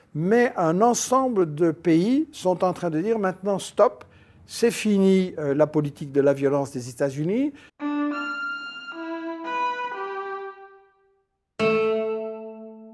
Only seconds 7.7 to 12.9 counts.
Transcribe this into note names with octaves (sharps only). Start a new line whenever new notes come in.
D4
F6
F6
E4
B4
G4
A3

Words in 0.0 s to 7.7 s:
mais un ensemble de pays sont en train de dire maintenant stop, c'est fini euh, la politique de la violence des États-Unis,